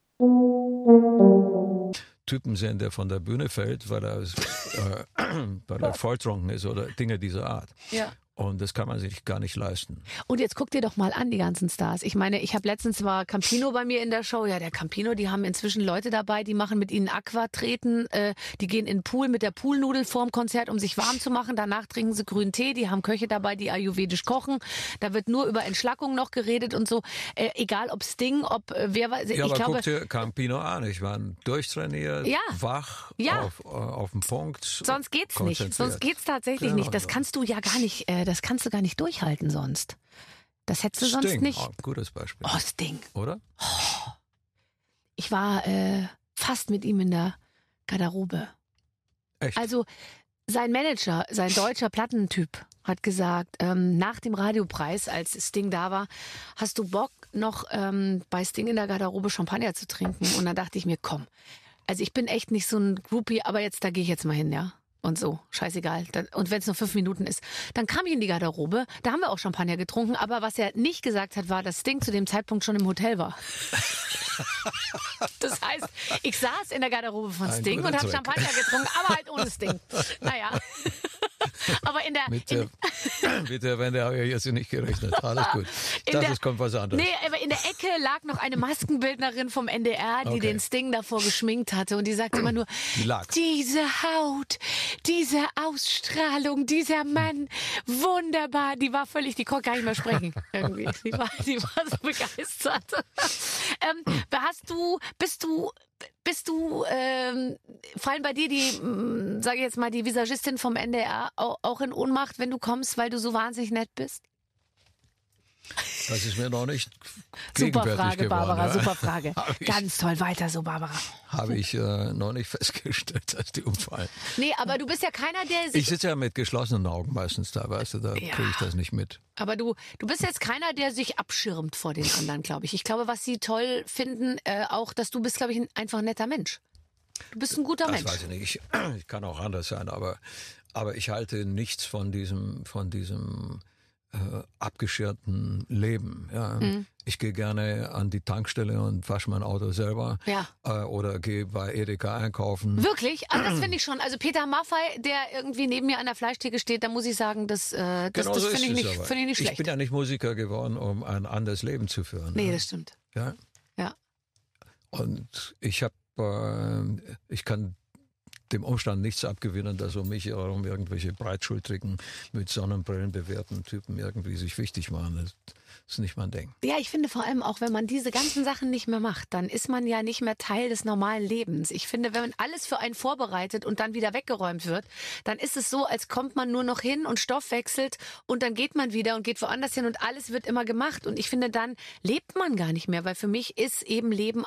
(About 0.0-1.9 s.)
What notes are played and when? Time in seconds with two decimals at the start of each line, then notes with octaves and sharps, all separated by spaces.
0.21 B3
0.87 A#3
1.20 G3
1.53 F#3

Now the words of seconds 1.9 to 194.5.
Typen sehen, der von der Bühne fällt, weil er, äh, weil er volltrunken ist oder Dinge dieser Art. Ja. Und das kann man sich gar nicht leisten. Und jetzt guck dir doch mal an, die ganzen Stars. Ich meine, ich habe letztens war Campino bei mir in der Show. Ja, der Campino, die haben inzwischen Leute dabei, die machen mit ihnen Aquatreten, äh, die gehen in den Pool mit der Poolnudel vorm Konzert, um sich warm zu machen. Danach trinken sie grünen Tee. Die haben Köche dabei, die ayurvedisch kochen. Da wird nur über Entschlackung noch geredet und so. Äh, egal ob Sting, ob äh, wer weiß. Ja, ich aber glaube, guck dir Campino an. Ich war durchtrainiert, Ja. wach, Ja. auf, äh, auf dem Punkt. Sonst geht's nicht. Sonst geht's tatsächlich Genau nicht. Das kannst du ja gar nicht, äh, das kannst du gar nicht durchhalten sonst. Das hättest du sonst Sting, nicht. auch ein gutes Beispiel. Oh, Sting. Oder? Ich war äh, fast mit ihm in der Garderobe. Echt? Also sein Manager, sein deutscher Plattentyp, hat gesagt, ähm, nach dem Radiopreis, als Sting da war, hast du Bock, noch ähm, bei Sting in der Garderobe Champagner zu trinken? Und dann dachte ich mir, komm. Also ich bin echt nicht so ein Groupie, aber jetzt, da gehe ich jetzt mal hin, ja. Und so, scheißegal. Und wenn es nur fünf Minuten ist. Dann kam ich in die Garderobe, da haben wir auch Champagner getrunken, aber was er nicht gesagt hat, war, dass Sting zu dem Zeitpunkt schon im Hotel war. Das heißt, ich saß in der Garderobe von Sting und habe. Champagner getrunken, aber halt ohne Sting. Naja. Aber in der, Mit in, der, mit der Wende habe ich jetzt nicht gerechnet. Alles gut. Das der- ist kommt was anderes. Nee, aber in der Ecke lag noch eine Maskenbildnerin vom NDR, die Okay. den Sting davor geschminkt hatte. Und die sagte immer nur, Die diese Haut, diese Ausstrahlung, dieser Mann, wunderbar. Die war völlig, die konnte gar nicht mehr sprechen. Irgendwie. Die war, die war so begeistert. ähm, hast du, bist du, bist du, ähm, fallen bei dir die, mh, sage ich jetzt mal, die Visagistin vom NDR auch in Ohnmacht, wenn du kommst, weil du so wahnsinnig nett bist? Das ist mir noch nicht Super Frage, geworden. Barbara, ja. super Frage. Ich, Ganz toll, weiter so, Barbara. habe ich äh, noch nicht festgestellt, dass die umfallen. Nee, aber du bist ja keiner, der sich. Ich sitze ja mit geschlossenen Augen meistens da, weißt du, da Ja. kriege ich das nicht mit. aber du, du bist jetzt keiner, der sich abschirmt vor den anderen, glaube ich. Ich glaube, was sie toll finden, äh, auch, dass du bist, glaube ich, ein, einfach ein netter Mensch. Du bist ein guter Das Mensch. weiß ich nicht. Ich, ich kann auch anders sein, aber, aber ich halte nichts von diesem, von diesem äh, abgeschirrten Leben. Ja. Mhm. Ich gehe gerne an die Tankstelle und wasche mein Auto selber. Ja. Äh, oder gehe bei Edeka einkaufen. Wirklich? Also das finde ich schon. Also Peter Maffei, der irgendwie neben mir an der Fleischtheke steht, da muss ich sagen, das, äh, das, Genau das so finde ich, nicht, finde ich nicht Ich schlecht. bin ja nicht Musiker geworden, um ein anderes Leben zu führen. nee, ja. das stimmt. Ja. Ja. Und ich habe, äh, ich kann dem Umstand nichts abgewinnen, dass um mich herum irgendwelche breitschultrigen, mit Sonnenbrillen bewährten Typen irgendwie sich wichtig machen. Das ist nicht mein Ding. Ja, ich finde vor allem auch, wenn man diese ganzen Sachen nicht mehr macht, dann ist man ja nicht mehr Teil des normalen Lebens. Ich finde, wenn man alles für einen vorbereitet und dann wieder weggeräumt wird, dann ist es so, als kommt man nur noch hin und Stoff wechselt und dann geht man wieder und geht woanders hin und alles wird immer gemacht. Und ich finde, dann lebt man gar nicht mehr, weil für mich ist eben Leben